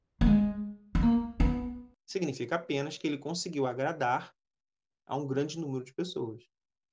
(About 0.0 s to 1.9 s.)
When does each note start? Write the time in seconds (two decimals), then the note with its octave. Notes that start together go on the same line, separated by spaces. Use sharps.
0.21 A#3
0.26 G#3
0.95 B3
1.02 A#3
1.40 B3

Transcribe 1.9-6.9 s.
Significa apenas que ele conseguiu agradar a um grande número de pessoas.